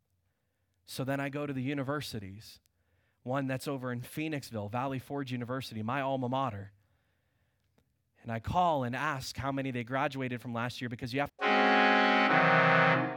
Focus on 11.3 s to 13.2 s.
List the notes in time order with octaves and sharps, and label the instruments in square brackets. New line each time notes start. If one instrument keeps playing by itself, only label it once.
[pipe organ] G#3 C4 C#4 F#4
C3 D#3 E3 F#3